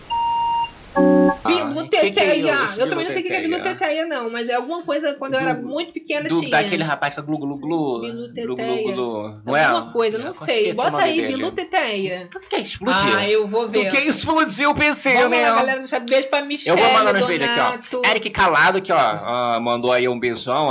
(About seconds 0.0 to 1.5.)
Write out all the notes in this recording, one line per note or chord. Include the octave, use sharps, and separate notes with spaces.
A#5
F#3 C4 D4 F#4 C#5